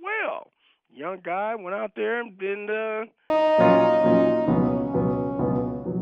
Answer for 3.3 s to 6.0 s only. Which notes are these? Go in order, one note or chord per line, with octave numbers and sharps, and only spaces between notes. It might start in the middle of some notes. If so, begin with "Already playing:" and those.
Already playing: D#4
A#2 F#3 C#4 F4
A#2 F#3 C#4 F4
C#2 B2 F#3 B3 C#4
C#2 B2 F#3 B3
C#2 B2 F#3 B3
B2 F#3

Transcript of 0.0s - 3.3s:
well. Young guy went out there and then uh,